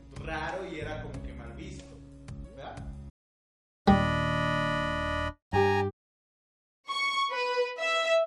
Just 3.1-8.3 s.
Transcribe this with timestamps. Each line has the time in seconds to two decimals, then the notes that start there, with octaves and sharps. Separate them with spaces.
3.88 D#1 D#2 A#2 G3 D4 D#5 B5
5.53 G2 G4 G#5 A#5
6.90 C#6
7.30 B4
7.80 E5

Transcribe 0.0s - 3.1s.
raro y era como que mal visto, ¿verdad?